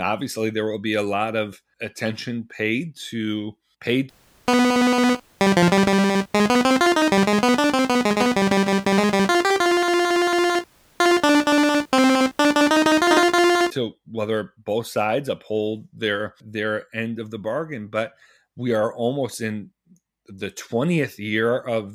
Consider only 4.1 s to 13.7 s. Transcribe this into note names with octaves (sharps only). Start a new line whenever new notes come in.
B3
G3
F3
G3
G3
G#3
B3
C4
F4
D#4
G3
G#3
B3
D4
C4
B3
G#3
G#3
B3
G3
G3
G3
G3
G#3
G3
F4
G4
F4
F4
D4
D4
C4
D4
D4
D#4
D#4
F4
D#4
F4
F4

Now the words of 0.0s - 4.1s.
obviously, there will be a lot of attention paid to paid